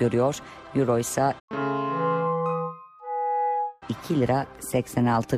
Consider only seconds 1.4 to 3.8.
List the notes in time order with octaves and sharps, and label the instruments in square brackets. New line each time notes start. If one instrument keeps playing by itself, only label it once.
[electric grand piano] C#3 A3 [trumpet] C6
[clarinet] E3
[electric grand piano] D#6
[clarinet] B4 [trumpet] G#5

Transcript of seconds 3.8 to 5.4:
2 lira 86